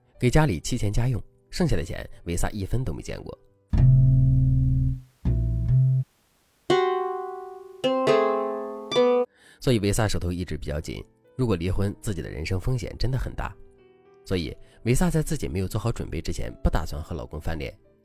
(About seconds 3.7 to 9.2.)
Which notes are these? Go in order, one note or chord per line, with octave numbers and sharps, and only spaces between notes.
D1 C3
A#1 E3
C3
F#4 G4 F#5 C6
C4
A3 C4 G#4 A4
B3 D6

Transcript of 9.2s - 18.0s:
所以维萨手头一直比较紧，如果离婚，自己的人生风险真的很大。所以维萨在自己没有做好准备之前，不打算和老公翻脸。